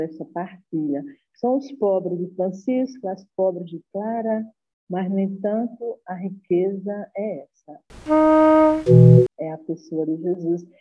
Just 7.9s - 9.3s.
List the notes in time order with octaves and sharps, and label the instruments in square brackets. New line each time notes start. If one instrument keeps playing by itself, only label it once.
[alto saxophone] D#4
[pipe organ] B2 E3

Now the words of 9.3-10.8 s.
é a pessoa de Jesus,